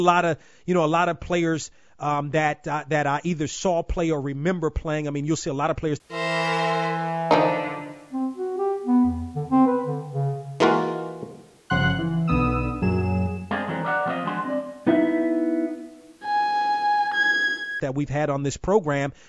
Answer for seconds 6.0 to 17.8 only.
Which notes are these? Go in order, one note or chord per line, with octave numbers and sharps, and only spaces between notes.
E3 A#4 C5 E5
D3 F3 D4 D#4
C4
F#4
G4
B3
E2
D3
C4
B4
D3
C#3
E3 G#3 A#3 F4 F#4
G1 C#3 F3 F#5 C6 F#6
E3
B1 D3 B3 D#6 E6
F#2 A#2 F#3 G#4 E7
G#3 A#3 C4 D4 G#4
D3 E3 F#3 G#3 C4 D#4
A#4 D5 E5 F#5
F3 G3 A#3 C4 F4 D#5
F3 G#3 D4 F#4 G#4 C6
C4 D5
B3 D#4 E4 E5
G#5
G#6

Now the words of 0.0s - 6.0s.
lot of you know a lot of players um, that uh, that I either saw play or remember playing. I mean, you'll see a lot of players